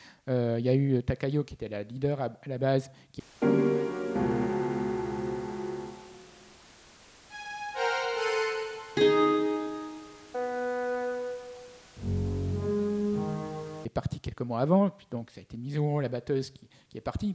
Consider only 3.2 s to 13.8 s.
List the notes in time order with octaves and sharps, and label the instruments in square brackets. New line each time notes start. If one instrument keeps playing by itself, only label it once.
[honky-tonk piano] D3 F#3 G3 A#3 C#4 A#4
C#2 B2 F3
[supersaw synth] G#5
A#4 C5 F#5 G5 A#5 F6
A4 C6 F#6 C#7 D#7
[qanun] D#4 G#4
[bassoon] B3
[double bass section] F#1
G#3
D#3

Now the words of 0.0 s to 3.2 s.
Euh, Il y a eu Takayo, qui était la leader à, à la base, qui